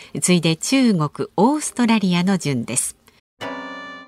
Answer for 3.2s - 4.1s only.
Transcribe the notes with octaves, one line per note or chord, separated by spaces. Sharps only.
F#2 G#3 C4 C#4 B4 D5 F#5 A#5